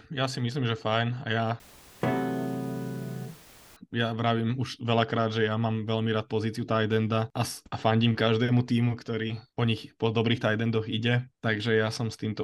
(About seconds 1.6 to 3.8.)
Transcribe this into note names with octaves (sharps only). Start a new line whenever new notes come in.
C3 E3 F#3 A3 B3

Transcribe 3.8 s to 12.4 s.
ja vravím už veľakrát, že ja mám veľmi rád pozíciu tight enda a, a fandím každému týmu, ktorý po nich po dobrých tight endoch ide, takže ja som s týmto